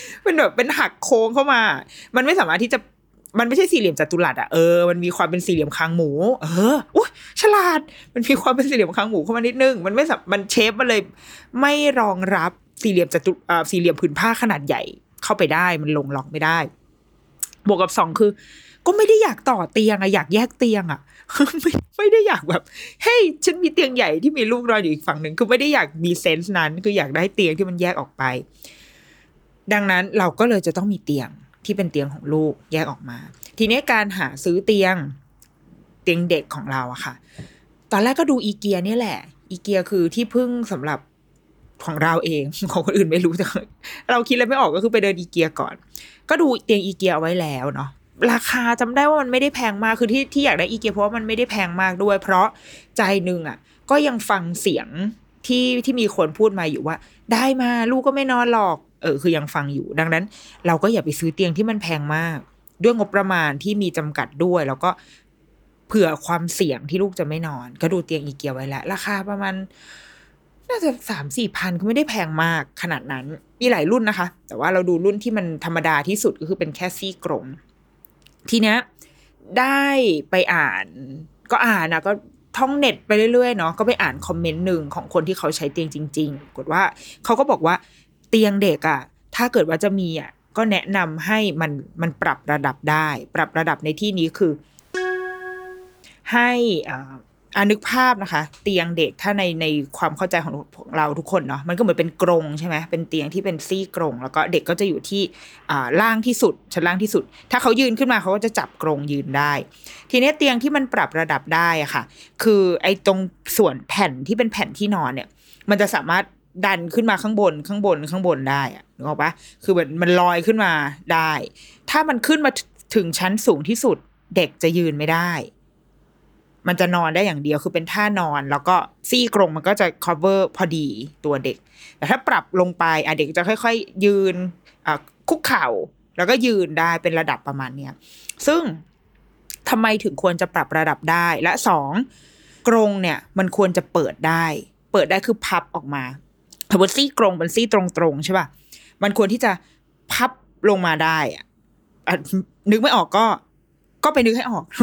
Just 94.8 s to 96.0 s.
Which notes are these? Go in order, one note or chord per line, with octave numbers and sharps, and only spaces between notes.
F#4 G#6